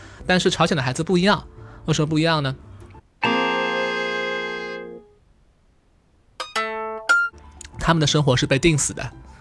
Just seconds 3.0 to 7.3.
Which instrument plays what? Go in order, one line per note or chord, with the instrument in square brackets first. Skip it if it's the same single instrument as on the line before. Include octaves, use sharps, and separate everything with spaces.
[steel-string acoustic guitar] F3 A#3 C4 [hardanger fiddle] G#4 [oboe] C5 [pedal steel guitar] A5 A#5 D6
[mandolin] D#6
A3
F6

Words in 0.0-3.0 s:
但是朝鲜的孩子不一样，为什么不一样呢？